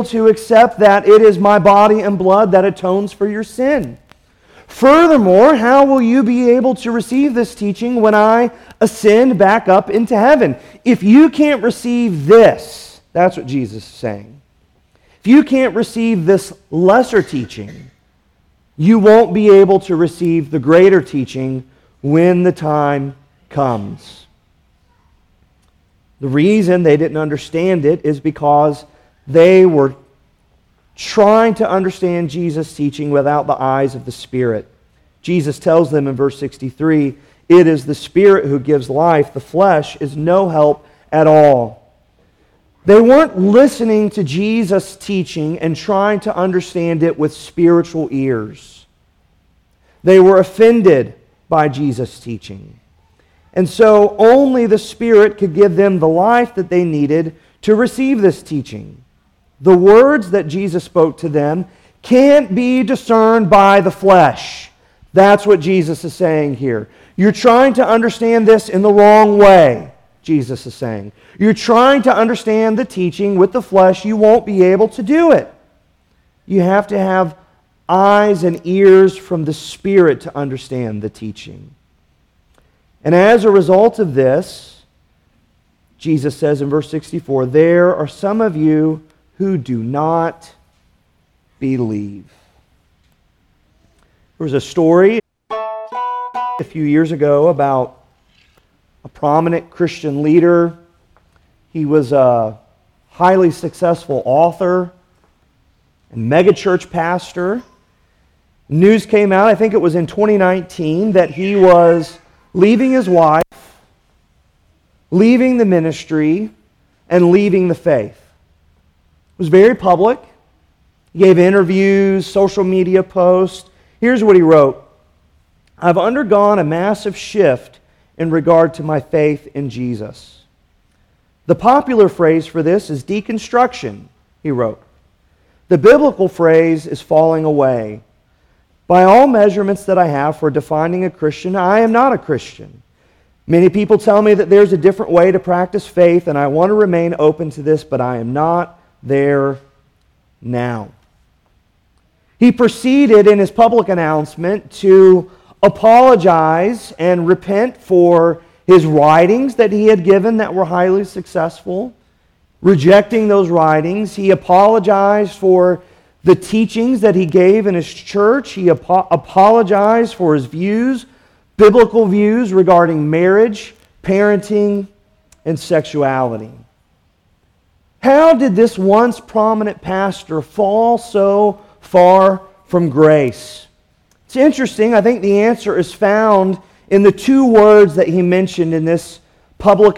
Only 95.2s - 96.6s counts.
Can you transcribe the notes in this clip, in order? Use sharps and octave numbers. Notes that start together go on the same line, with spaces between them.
A4 E5 A5 C#6
B4 F#5 B5
B4 F#5 B5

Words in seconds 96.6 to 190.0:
a few years ago about a prominent Christian leader. He was a highly successful author and megachurch pastor. News came out, I think it was in 2019, that he was leaving his wife, leaving the ministry, and leaving the faith. It was very public. He gave interviews, social media posts. Here's what he wrote I've undergone a massive shift in regard to my faith in Jesus. The popular phrase for this is deconstruction, he wrote. The biblical phrase is falling away. By all measurements that I have for defining a Christian, I am not a Christian. Many people tell me that there's a different way to practice faith, and I want to remain open to this, but I am not there now. He proceeded in his public announcement to apologize and repent for his writings that he had given that were highly successful, rejecting those writings. He apologized for the teachings that he gave in his church. He apo- apologized for his views, biblical views regarding marriage, parenting, and sexuality. How did this once prominent pastor fall so far from grace? It's interesting. I think the answer is found in the two words that he mentioned in this public